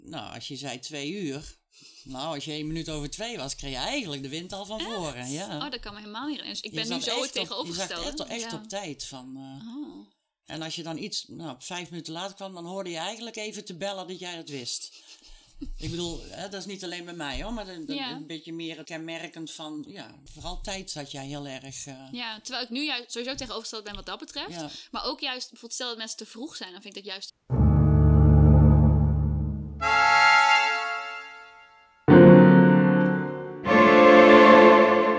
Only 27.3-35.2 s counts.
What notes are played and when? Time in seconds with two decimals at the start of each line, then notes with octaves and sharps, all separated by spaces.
27.50 D2 G#2
29.82 C#4 A4 F5
32.08 D3 F3 F#3 A#3 C4
33.66 A3 D4 F4 A4 C5 C#5